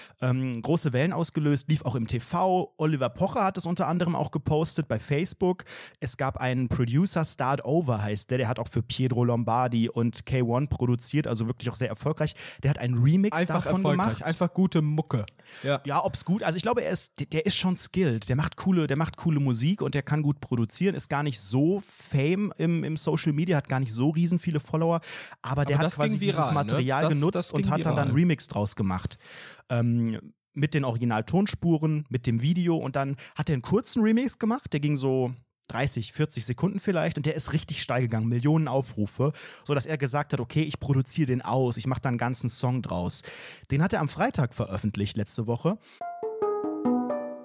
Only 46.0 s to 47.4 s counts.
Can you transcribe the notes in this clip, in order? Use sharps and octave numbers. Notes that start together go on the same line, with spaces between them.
F5
A4
G#4
D#4
B3
D5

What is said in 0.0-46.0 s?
ähm, große Wellen ausgelöst, lief auch im TV. Oliver Pocher hat es unter anderem auch gepostet bei Facebook. Es gab einen Producer, Start Over heißt der, der hat auch für Pietro Lombardi und K1 produziert, also wirklich auch sehr erfolgreich. Der hat einen Remix Einfach davon erfolgreich, gemacht. einfach gute Mucke. Ja. Ja, ob's gut. Also ich glaube, er ist, der- der ist schon skilled. Der macht coole, der macht coole Musik und der kann gut produzieren. Ist gar nicht so Fame im, im Social Media, hat gar nicht so riesen viele Follower. Aber der Aber hat das quasi viral, dieses ne? Material Das- genutzt das und hat dann, dann Remix draus gemacht. Ähm, mit den Originaltonspuren, mit dem Video und dann hat er einen kurzen Remix gemacht, der ging so 30, 40 Sekunden vielleicht und der ist richtig steil gegangen, Millionen Aufrufe, so dass er gesagt hat, okay, ich produziere den aus, ich mache da einen ganzen Song draus. Den hat er am Freitag veröffentlicht letzte Woche